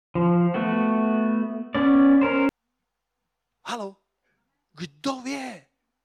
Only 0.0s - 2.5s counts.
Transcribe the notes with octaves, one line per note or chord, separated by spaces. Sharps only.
F3
A3 B3 F#4
B3 C#4 D5
C#4 A#4 C5